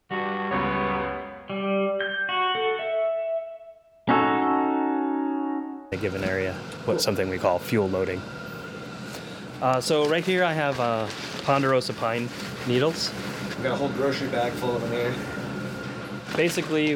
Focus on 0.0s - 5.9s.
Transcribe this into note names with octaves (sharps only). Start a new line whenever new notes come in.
G2 G3 F#4
C#2 F#2 B3 C#5
G3
G6
F#4
A4
E5
C#4 D#4 F#4 A4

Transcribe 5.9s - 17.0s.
a given area. What something we call fuel loading. Uh, so right here, I have uh, ponderosa pine needles. We got a whole grocery bag full of them here. Basically,